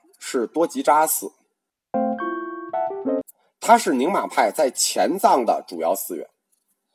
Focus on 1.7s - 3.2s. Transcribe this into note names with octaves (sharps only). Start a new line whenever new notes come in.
A3 C4 C5 F5 G5
E4 F4 C#6 G6
E5 F#5 A5
G4
C4 C#4 A4 C5 D#5